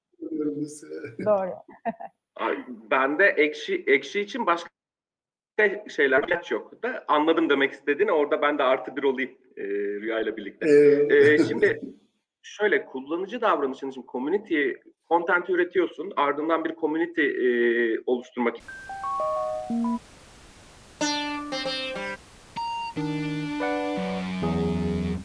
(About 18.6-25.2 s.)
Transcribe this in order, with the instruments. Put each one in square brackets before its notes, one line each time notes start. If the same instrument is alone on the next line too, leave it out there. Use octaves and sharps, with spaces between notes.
[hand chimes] G6
G5
C#6
D#5
F#5
A#3
B5
[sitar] D4
C4
C4
G3
[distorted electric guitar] A#5
[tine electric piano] D#3 [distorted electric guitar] D4
[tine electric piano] B4 D5 F#5
[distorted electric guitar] F#2
[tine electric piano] E2 G#4